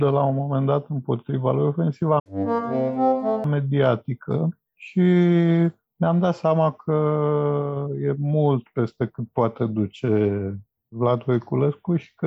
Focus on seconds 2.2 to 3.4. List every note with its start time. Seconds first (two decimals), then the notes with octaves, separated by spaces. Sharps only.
2.28 G2
2.44 A#3
2.66 C3
2.95 C4
3.22 A3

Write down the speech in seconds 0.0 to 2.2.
de la un moment dat împotriva lui, ofensiva